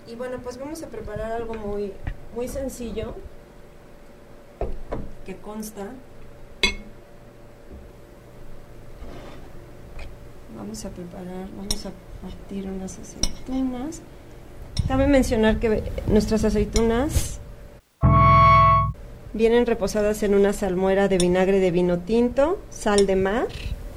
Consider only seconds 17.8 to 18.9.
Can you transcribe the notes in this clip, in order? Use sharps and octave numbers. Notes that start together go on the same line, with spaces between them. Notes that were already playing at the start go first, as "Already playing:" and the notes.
B1 G#2 D3 E5 C#6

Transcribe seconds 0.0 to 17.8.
Y bueno, pues vamos a preparar algo muy muy sencillo que consta. Vamos a preparar, vamos a partir unas aceitunas. Cabe mencionar que nuestras aceitunas